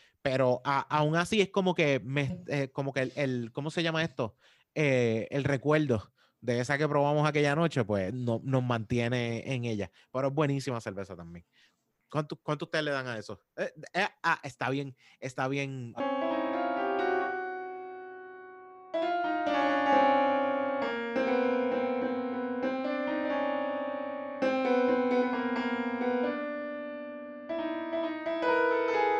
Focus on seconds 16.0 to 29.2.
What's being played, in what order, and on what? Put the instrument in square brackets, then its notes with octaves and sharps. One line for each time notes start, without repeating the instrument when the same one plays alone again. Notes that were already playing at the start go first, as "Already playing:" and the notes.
Already playing: [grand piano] C4 C#4
E4
D#4
F4
G4
F#4
F#4
E4
F4
D#4
D4
C#4
D4
C#4
C#4
C4
A#3
C4
B3
C4
C4
B3
C4
D4
D#4
D4
C#4
C4
B3
C4
B3
B3
A#3
A#3
B3
D4
E4
D#4
E4
D#4
E4
B4
A#4
A4
A4
G#4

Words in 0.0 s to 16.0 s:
pero a- aún así es como que, me, eh, como que el, el- ¿cómo se llama esto? Eh, el recuerdo de esa que probamos aquella noche, pues no, nos mantiene en ella. Pero es buenísima cerveza también. ¿Cuánto, cuánto ustedes le dan a eso? Eh, eh, ah, está bien, está bien.